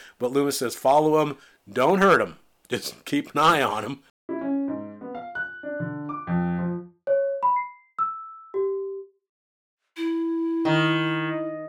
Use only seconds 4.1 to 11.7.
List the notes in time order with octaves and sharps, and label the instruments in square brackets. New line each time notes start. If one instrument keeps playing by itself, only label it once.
[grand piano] E4
C#4
G#2
B3
F5
F#6
D4
D3
D6
F2
F3
[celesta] C#5
B5
C7
E6
G4
[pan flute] E4
[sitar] D#3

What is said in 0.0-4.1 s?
But Loomis says, follow him, don't hurt him. Just keep an eye on him.